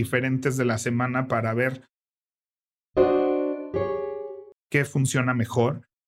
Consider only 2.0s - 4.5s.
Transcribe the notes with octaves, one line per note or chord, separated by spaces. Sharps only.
D4 F#4 C5 D5 D#5
G4 G#4 C#5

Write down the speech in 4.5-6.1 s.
qué funciona mejor.